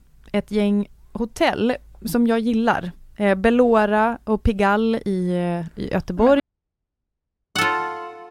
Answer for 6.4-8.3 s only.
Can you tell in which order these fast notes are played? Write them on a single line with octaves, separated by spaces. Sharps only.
F#5 A4 F4